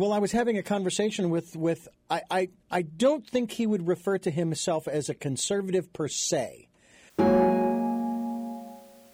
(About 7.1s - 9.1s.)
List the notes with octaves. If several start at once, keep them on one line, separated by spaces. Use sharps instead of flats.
F#3 G#3 A#3 G#5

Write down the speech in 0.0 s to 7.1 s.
Well, I was having a conversation with, with I, I, I don't think he would refer to himself as a conservative per se.